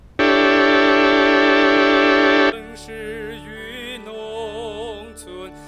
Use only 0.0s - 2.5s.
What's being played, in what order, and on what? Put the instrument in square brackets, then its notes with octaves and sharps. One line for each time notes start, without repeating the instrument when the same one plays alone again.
[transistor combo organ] D4 E4 G4 A4 C#5